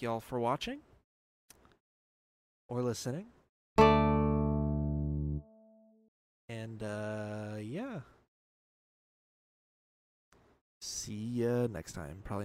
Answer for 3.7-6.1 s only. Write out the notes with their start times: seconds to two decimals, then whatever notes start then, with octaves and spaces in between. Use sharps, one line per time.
3.78 D2 A3 D5